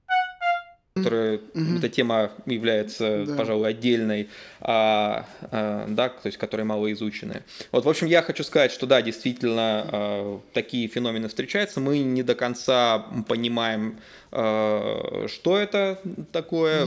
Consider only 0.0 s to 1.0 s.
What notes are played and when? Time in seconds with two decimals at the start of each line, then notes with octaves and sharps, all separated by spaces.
0.10 F#5
0.41 F5